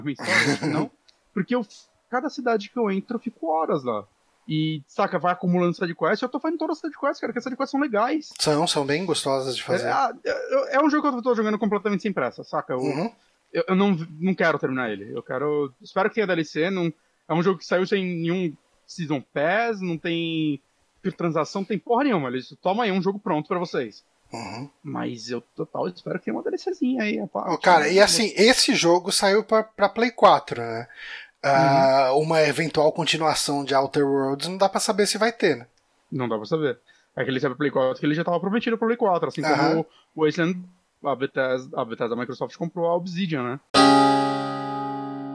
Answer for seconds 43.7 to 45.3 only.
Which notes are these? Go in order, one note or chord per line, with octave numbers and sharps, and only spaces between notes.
C#3 G#3 C#4 G4